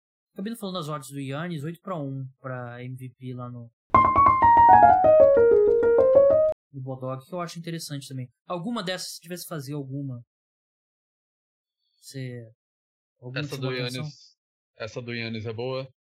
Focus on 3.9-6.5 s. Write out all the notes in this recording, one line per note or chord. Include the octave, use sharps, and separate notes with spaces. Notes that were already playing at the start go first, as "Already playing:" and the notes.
C6
C6
C#6
C6
A#5
A#5
F#5
G#5
F5
F#5
D#5
C#5
A#4
G#4
A#4
A#4
C5
C#5
D#5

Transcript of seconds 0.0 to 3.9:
Acabei falando das odds do Yannis, 8 para 1 para MVP lá no,